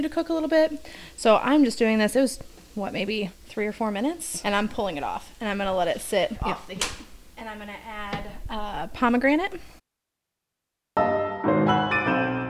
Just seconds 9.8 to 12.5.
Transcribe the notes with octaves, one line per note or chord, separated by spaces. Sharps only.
G2 D#5 F5 A5 E6
G#2 B2 D#3 C5
F#5 G#5 B5 E6 F#6 F#7
D6 A6 D7 D#7
B1 C4 G6 E7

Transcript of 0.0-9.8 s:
to cook a little bit. So I'm just doing this. It was, what, maybe three or four minutes? And I'm pulling it off and I'm going to let it sit off the heat. And I'm going to add uh, pomegranate